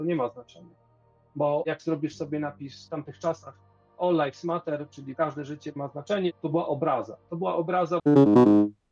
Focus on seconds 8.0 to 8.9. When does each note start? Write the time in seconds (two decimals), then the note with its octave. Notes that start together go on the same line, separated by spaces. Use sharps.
8.06 D3
8.16 C#3
8.26 G#2
8.35 B2
8.45 G#2